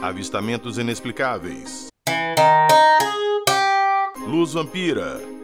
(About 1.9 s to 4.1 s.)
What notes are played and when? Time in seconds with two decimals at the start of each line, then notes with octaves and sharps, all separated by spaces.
2.07 E3
2.37 D#3
2.69 D#4
3.00 G#4
3.47 G4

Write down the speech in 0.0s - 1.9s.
Avistamentos inexplicáveis.